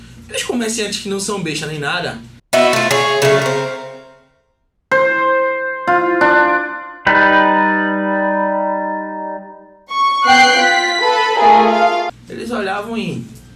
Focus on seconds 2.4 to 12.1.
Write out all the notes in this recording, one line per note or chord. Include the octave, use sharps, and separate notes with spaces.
B3 D#4 E4 F#4
A3 F4
G#4 C#5
C#3 F#3 A3
C4 A#4
C5
F4
D4
G3 D#4 B4
C#6
B3 G5 F#6 C7
F4 B6
A4 B4 B5
A3 F4 G#4 A#4
F4 F5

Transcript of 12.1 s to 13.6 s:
eles olhavam e